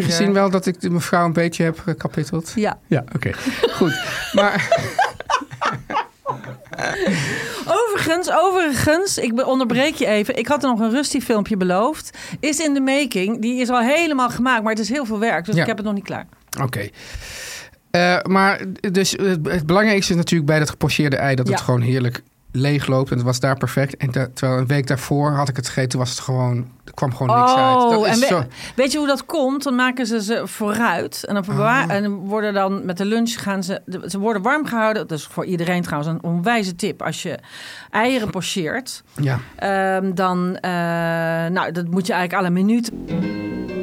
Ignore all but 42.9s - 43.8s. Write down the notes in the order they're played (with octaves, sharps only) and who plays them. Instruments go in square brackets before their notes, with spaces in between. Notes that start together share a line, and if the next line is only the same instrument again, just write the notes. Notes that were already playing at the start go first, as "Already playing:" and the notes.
[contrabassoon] F1
[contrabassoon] G#2 [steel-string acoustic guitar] E3 F#3 A3
[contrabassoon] G#2 [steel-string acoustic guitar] D#4 C5
[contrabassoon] B1
[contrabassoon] F#3 [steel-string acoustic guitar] C5 D5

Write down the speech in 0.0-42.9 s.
gezien wel dat ik de mevrouw een beetje heb gekapitteld? Ja. Ja, oké. Goed. Maar Overigens, overigens, ik onderbreek je even. Ik had er nog een Rusty filmpje beloofd. Is in de making. Die is al helemaal gemaakt, maar het is heel veel werk. Dus Ja. ik heb het nog niet klaar. Oké. Eh, maar dus het, het belangrijkste is natuurlijk bij dat gepocheerde ei dat het gewoon heerlijk leeg loopt. En het was daar perfect. En terwijl een week daarvoor had ik het gegeten, was het gewoon, er kwam gewoon niks uit. Dat Oh, en is we- zo, weet je hoe dat komt? Dan maken ze ze vooruit. En dan, en dan worden dan met de lunch gaan ze... Ze worden warm gehouden. Dat is voor iedereen trouwens een onwijze tip. Als je eieren pocheert, ja. Ehm, dan, eh, nou, dat moet je eigenlijk la minuut.